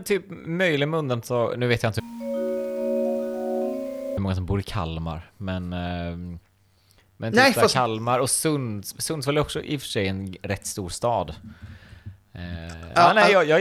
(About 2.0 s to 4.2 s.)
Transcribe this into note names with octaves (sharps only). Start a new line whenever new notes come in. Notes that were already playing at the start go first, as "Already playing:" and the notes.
Already playing: A#3
C#5
D#4 F#4
C#5
D#5
C#5
A#3 D#5
D#5
F5
D#4 F#4
F#5
C4 D#5
C#5
C5
C#5